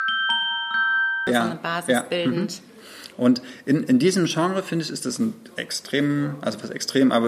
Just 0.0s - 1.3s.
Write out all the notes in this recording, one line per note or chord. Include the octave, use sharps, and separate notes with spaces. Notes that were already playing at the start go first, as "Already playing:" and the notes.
Already playing: E6 G6
G7
A#5 G7
E6 G6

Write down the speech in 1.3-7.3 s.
so ja, eine Basis ja, bildend. mhm. Und in, in diesem Genre, finde ich, ist das ein extrem, also was extrem, aber